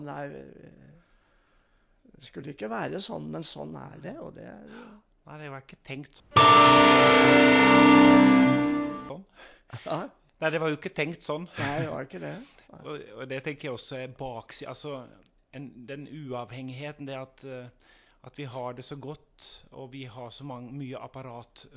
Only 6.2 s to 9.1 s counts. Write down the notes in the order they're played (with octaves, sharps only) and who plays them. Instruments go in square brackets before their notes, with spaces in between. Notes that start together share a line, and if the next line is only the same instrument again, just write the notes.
[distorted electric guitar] C2 E5 [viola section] D4 [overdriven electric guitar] A4 A#4 [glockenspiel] D6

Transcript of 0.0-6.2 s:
nei Det skulle ikke være sånn, men sånn er det.' Og det er Nei, det var ikke tenkt